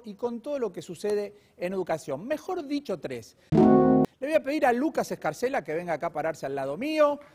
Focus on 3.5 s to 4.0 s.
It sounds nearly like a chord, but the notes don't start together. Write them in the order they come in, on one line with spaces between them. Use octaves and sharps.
D#3 A3 F#4 D#4 C4